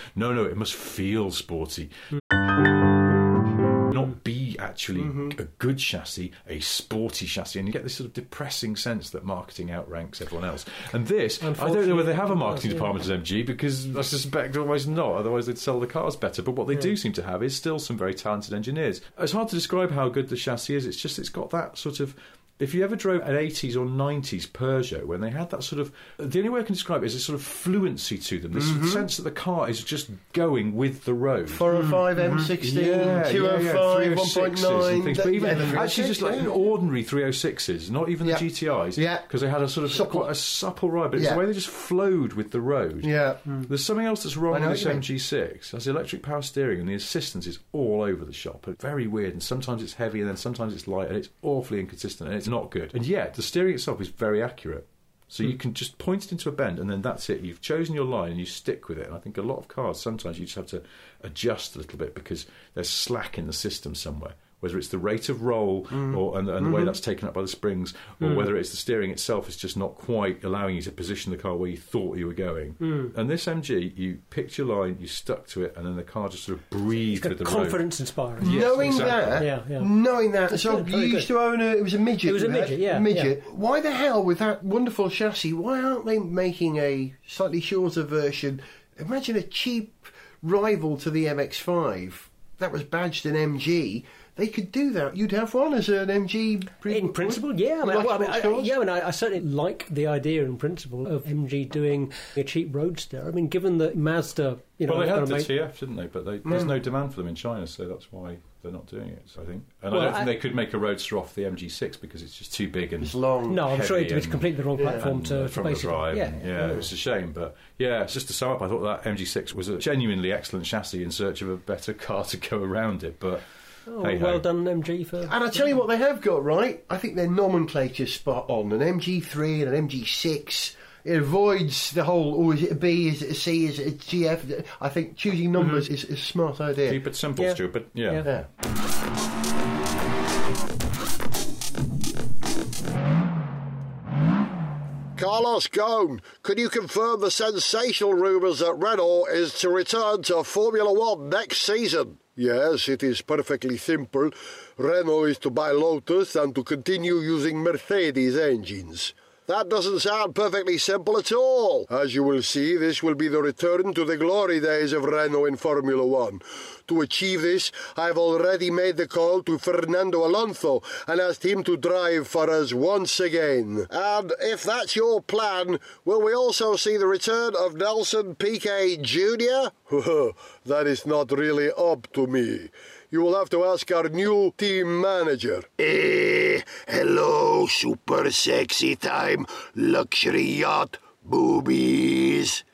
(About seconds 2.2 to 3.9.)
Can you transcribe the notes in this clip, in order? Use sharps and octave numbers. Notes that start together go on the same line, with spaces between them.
G2 F#6 A6
D#6 G6
D3 G3
F#6 A6
G2
D3 G3
A2
G3 C4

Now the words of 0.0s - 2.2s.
No, no, it must feel sporty, mm.